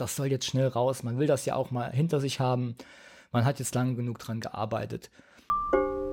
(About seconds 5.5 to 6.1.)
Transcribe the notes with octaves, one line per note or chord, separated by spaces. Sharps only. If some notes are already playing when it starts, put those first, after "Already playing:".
Already playing: D6
D4 G4 C5